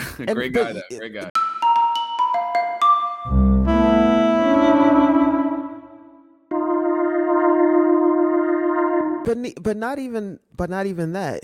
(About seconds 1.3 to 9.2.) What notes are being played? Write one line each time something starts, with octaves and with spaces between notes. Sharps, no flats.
E6
A#5
A#5
F#7
B5
F5
F5
D6
C2
A3 B3 E4
C#4 D4
D#4 F4